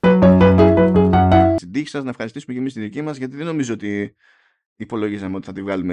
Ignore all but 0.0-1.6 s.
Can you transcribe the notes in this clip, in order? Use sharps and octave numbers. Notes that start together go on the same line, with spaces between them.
F#3 B4
F#2 C#5
F#2 B4
E4 G#4
F#3 B4
F#2 G#4
F#2 F#5
E4 F#5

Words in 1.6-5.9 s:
την τύχη σας, να ευχαριστήσουμε και εμείς τη δική μας, γιατί δεν νομίζω ότι υπολογίζαμε ότι θα τη βγάλουμε